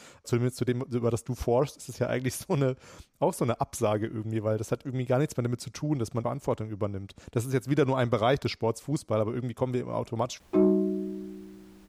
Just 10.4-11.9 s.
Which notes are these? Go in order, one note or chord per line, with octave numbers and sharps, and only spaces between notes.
G3 D#4 F#4